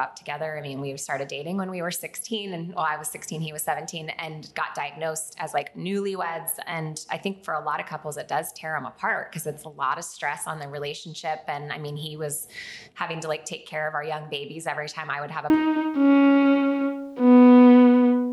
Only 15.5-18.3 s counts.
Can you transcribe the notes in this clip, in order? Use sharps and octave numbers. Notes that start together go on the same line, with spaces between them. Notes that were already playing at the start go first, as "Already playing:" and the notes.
Already playing: D#4
C#4
B3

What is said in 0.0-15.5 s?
up together. I mean, we started dating when we were 16, and well, I was 16, he was 17, and got diagnosed as like newlyweds. And I think for a lot of couples, it does tear them apart because it's a lot of stress on the relationship. And I mean, he was having to like take care of our young babies every time I would have a